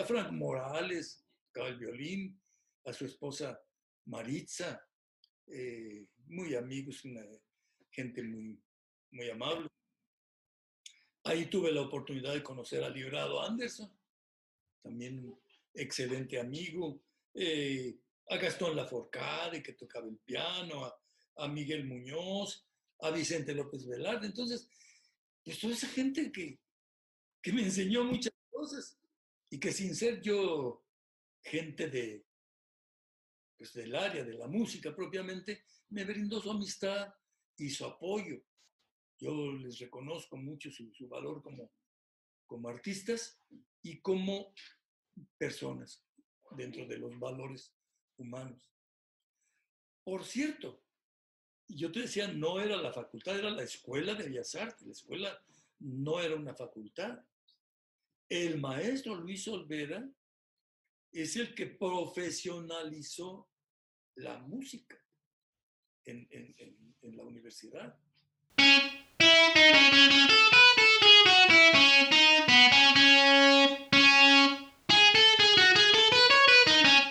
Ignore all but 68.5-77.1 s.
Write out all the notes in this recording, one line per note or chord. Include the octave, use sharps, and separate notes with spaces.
C#4
E4
D#4
C#4
C#4
C#4
A4
B4
A4
G#4
F#4
E4
C#4
D#4
B3
C#4
C#4
C#4
G#4
A4
G#4
F#4
G#4
A4
B4
C#5
B4
D#4
C#4